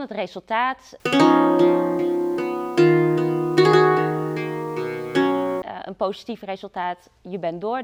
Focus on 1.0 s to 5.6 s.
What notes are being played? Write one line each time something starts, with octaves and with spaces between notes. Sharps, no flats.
B3
C#4
F3 D#4
F3
F3
B3
D#3 F4
B3
D#3 F#4
G#4
F#4
D#3
A#3
B2
F#3 C#4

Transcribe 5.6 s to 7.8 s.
Uh, een positief resultaat, je bent door.